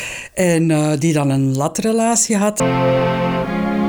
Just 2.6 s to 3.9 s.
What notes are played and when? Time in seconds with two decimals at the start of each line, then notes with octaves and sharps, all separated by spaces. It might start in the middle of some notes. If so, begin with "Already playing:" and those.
Already playing: C3 F3 A3 C4
3.47 F3 G#3 C#4 F4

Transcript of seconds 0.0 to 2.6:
En uh, die dan een latrelatie had.